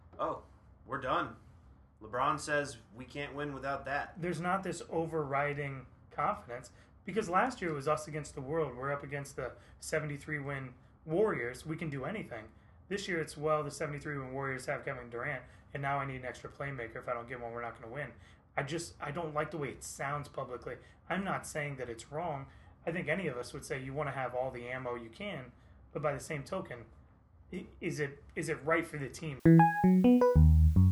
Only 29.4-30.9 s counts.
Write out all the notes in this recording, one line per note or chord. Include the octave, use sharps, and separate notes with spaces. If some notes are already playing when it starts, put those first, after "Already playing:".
E3
G#5
F#3
B3
B4
D#2
F#2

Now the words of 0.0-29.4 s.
Oh, we're done. LeBron says we can't win without that. there's not this overriding confidence because last year it was us against the world. We're up against the 73 win Warriors. We can do anything. This year it's well the 73 win Warriors have Kevin Durant, and now I need an extra playmaker. If I don't get one, we're not going to win. I just I don't like the way it sounds publicly. I'm not saying that it's wrong. I think any of us would say you want to have all the ammo you can, but by the same token, is it is it right for the team?